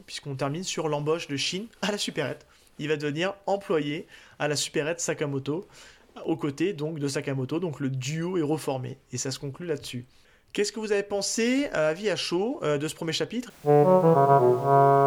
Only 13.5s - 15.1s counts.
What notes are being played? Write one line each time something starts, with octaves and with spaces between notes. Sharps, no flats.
D3
F#3
E3
C#3
C#3
B2
C#3